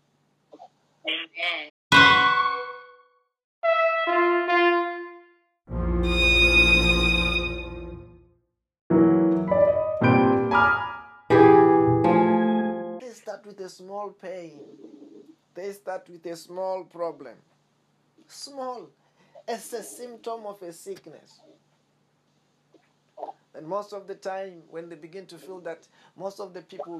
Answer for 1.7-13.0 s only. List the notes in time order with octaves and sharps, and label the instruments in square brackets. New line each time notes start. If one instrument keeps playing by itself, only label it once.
[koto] B4 C5 F#5 [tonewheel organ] C#6
[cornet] E5
F4
F4
[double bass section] A#1 E2 F3
[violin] D#6
[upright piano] E3 F#3 A#3
D5 B5
D#5
G2 A#2 C4 B5 G6 D7
G#5 A#5 B5 D6 D#6 F6
[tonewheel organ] A#2 [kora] E3 G4 G#4
[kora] F3 [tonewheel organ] A3 G#5